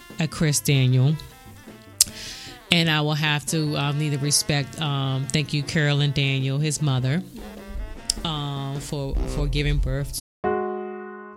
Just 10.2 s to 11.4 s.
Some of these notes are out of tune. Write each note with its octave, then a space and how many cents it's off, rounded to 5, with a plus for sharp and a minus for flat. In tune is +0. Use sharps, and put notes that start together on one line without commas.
G#3 +0 F#4 -10